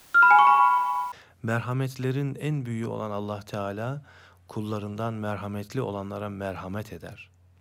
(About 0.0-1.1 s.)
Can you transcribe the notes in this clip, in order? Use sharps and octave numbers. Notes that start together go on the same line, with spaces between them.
F6
B5
G#5
C#6
B5